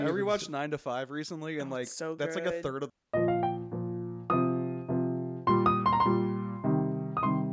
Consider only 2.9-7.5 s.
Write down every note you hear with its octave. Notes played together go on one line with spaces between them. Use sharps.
A#2 F3 D#5
F5
G5
A#2 F3
C3 F3 D#6
C3 F3
A#2 G3 C6
D#6
C6
A#5
C6
A#2 G3
C3 D#3 G3
D#6
C3 D#3 G3 C6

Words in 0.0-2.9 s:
I rewatched Nine to Five recently, and Oh, like so that's like a third of